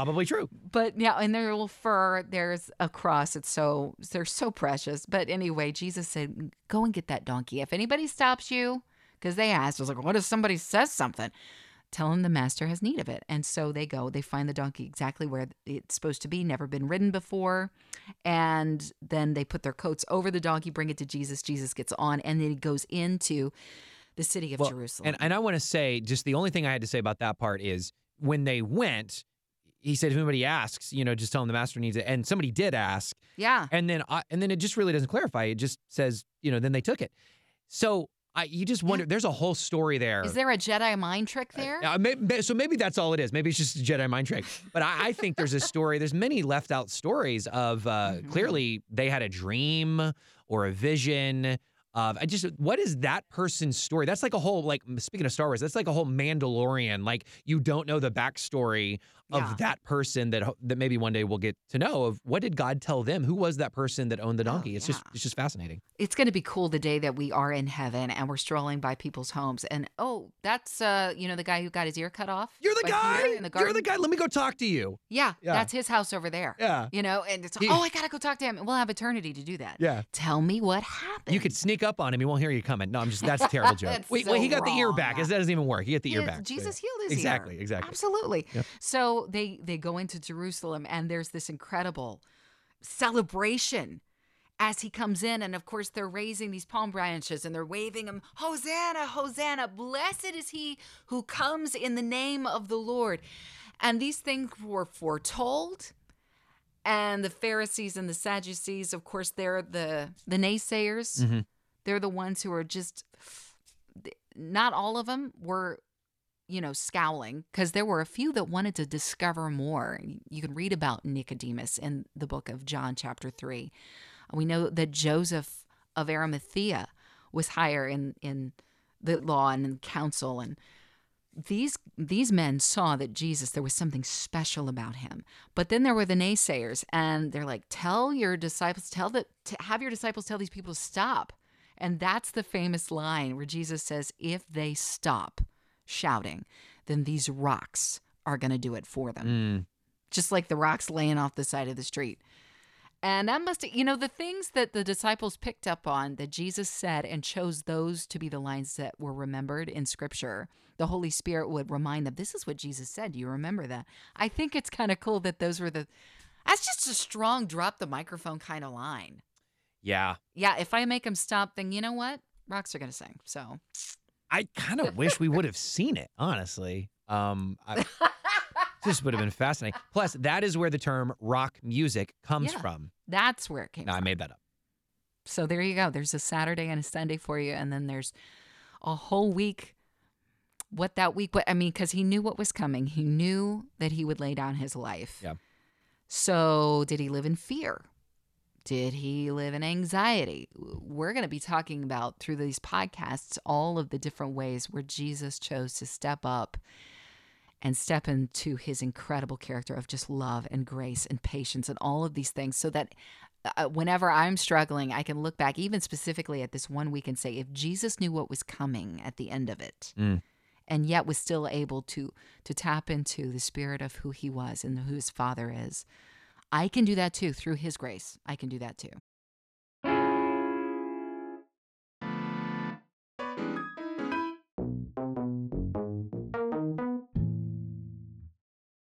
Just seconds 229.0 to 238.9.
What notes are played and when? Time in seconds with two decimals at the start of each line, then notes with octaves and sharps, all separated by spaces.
229.84 C#4 E4 F4 G#4
232.01 D3 F3 A3 B3
233.19 B3 B4 C#5 D5
233.37 E3 G3 G#3 B3 C#4 D4
233.56 D#6 G#6
233.77 D#4 E4
233.98 G#3 B3 C#4 G#4
234.12 E4 B5 G6 D#7
234.58 B1
234.97 C3
235.17 B2
235.52 F#1
235.75 G#2
236.13 A#1
236.34 A#3
236.52 D#3
236.78 B3
237.15 E2 A2 E3 A#3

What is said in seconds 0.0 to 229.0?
Probably true. But yeah, in their little fur, there's a cross. It's so they're so precious. But anyway, Jesus said, "Go and get that donkey. If anybody stops you, because they asked, I was like, what if somebody says something? Tell him the master has need of it." And so they go. They find the donkey exactly where it's supposed to be, never been ridden before, and then they put their coats over the donkey, bring it to Jesus. Jesus gets on, and then he goes into the city of Well, Jerusalem. And and I want to say just the only thing I had to say about that part is when they went, he said if anybody asks, you know, just tell him the master needs it. And somebody did ask, yeah. and then I, and then it just really doesn't clarify. It just says, you know, then they took it. So I you just wonder. There's a whole story there. Is there a Jedi mind trick there? Uh, may- may- so maybe that's all it is. Maybe it's just a Jedi mind trick. But I, I think there's a story. There's many left out stories of uh, Mm-hmm. clearly they had a dream or a vision of. I just what is that person's story? That's like a whole like speaking of Star Wars. That's like a whole Mandalorian. Like you don't know the backstory of Yeah. that person that that maybe one day we'll get to know of. What did God tell them? Who was that person that owned the donkey? it's just Oh, it's just fascinating. it's going to be cool the day that we are in heaven and we're strolling by people's homes and oh that's uh you know the guy who got his ear cut off You're the guy. In the You're the guy. Let me go talk to you. yeah, Yeah. that's his house over there Yeah. you know and it's He- oh i gotta go talk to him and we'll have eternity to do that Yeah. tell me what happened You could sneak up on him. He won't hear you coming. No, I'm just that's a terrible joke. That's wait, so wait, he got the ear wrong. back. That doesn't even work. He got the ear back. Jesus So, healed his exactly, ear. exactly. Absolutely. So they they go into Jerusalem and there's this incredible celebration as he comes in and of course they're raising these palm branches and they're waving them hosanna hosanna blessed is he who comes in the name of the lord and these things were foretold and the pharisees and the sadducees of course they're the the naysayers mm-hmm. They're the ones who are just not all of them were you know scowling because there were a few that wanted to discover more you can read about nicodemus in the book of john chapter 3 we know that joseph of arimathea was higher in in the law and in council and these these men saw that Jesus there was something special about him. But then there were the naysayers and they're like tell your disciples tell the have your disciples tell these people to stop. And that's the famous line where Jesus says if they stop shouting then these rocks are going to do it for them. Mm. Just like the rocks laying off the side of the street. And that must, you know, the things that the disciples picked up on that Jesus said and chose those to be the lines that were remembered in scripture. The Holy Spirit would remind them, this is what Jesus said. Do you remember that? I think it's kind of cool that those were the, that's just a strong drop the microphone kind of line. Yeah. Yeah, if I make them stop, then you know what? Rocks are going to sing. So I kind of wish we would have seen it, honestly. Um, I, this would have been fascinating. Plus, that is where the term rock music comes Yeah. from. That's where it came No, I made that up. So there you go. There's a Saturday and a Sunday for you, and then there's a whole week. What that week? What I mean, because he knew what was coming. He knew that he would lay down his life. Yeah. So did he live in fear? Did he live in anxiety? We're going to be talking about through these podcasts all of the different ways where Jesus chose to step up and step into his incredible character of just love and grace and patience and all of these things so that uh, whenever I'm struggling, I can look back, even specifically at this one week, and say, if Jesus knew what was coming at the end of it, and yet was still able to to tap into the spirit of who he was and who his father is, I can do that too through his grace. I can do that too.